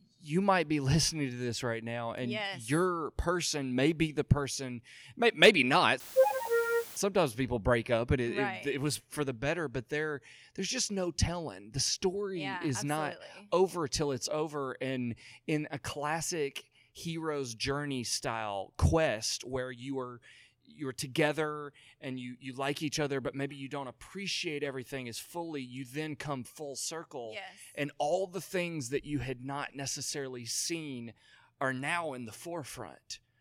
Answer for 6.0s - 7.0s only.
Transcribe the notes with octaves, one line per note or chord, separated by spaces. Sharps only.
C5
G#5
C5
A#5
A#4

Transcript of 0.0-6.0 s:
you might be listening to this right now and yes. your person may be the person may, maybe not